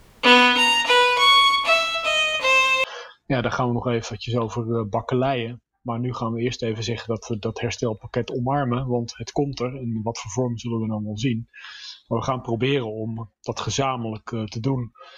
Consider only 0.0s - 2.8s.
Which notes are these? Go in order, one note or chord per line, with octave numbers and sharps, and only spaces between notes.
B3
A#5
B4
C#6
E5
D#5
C5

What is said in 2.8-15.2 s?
ja, daar gaan we nog eventjes over uh, bakkeleien. Maar nu gaan we eerst even zeggen dat we dat herstelpakket omarmen, want het komt er. En wat voor vorm zullen we dan wel zien. Maar we gaan proberen om dat gezamenlijk te doen.